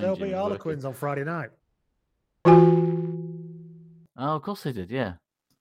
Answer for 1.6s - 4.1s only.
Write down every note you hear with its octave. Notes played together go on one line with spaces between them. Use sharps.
E3 F4 F#4 G#5